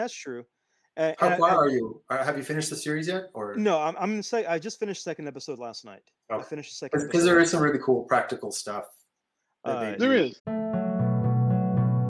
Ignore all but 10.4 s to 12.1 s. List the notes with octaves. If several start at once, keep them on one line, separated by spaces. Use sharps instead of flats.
A3
F#3
B2
B2
F#3
B2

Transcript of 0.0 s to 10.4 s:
that's true Uh, How and far I- are you? Uh, Have you finished the series yet? Or No, I'm I'm gonna say I just finished second episode last night. I finished the second because there is some really cool practical stuff. that Uh, they There do. is,